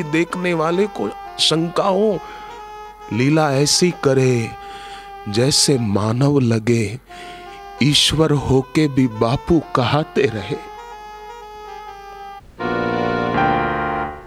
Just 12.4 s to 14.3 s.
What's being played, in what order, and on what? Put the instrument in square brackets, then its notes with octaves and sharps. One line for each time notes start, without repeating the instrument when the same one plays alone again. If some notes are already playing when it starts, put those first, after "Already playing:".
[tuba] A#1 [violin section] B3 F#4 D5 [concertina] F4 A#4
[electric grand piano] D2 G5